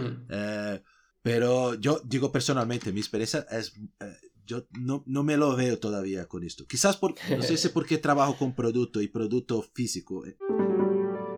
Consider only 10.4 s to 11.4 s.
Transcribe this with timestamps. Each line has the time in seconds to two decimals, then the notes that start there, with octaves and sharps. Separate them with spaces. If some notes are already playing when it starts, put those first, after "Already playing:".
Already playing: G4
10.49 A3
10.59 G3
10.69 F#3
10.79 G3
11.15 D5